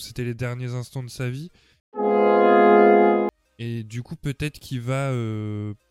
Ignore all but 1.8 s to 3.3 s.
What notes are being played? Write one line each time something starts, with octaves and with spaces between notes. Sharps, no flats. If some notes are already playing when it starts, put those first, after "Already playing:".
G#3 B3 C4 F4 G#4